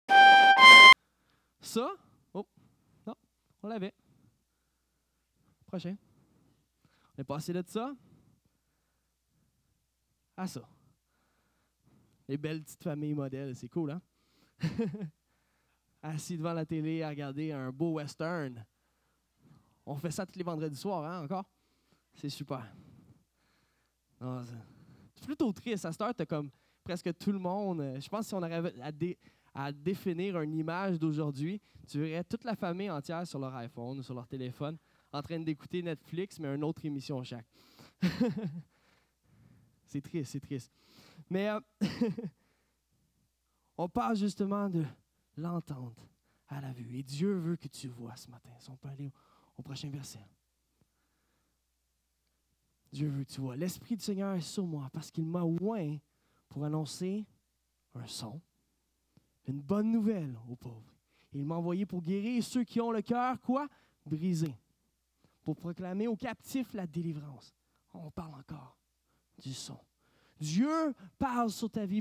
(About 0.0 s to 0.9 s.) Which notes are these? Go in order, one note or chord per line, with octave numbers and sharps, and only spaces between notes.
G5
C6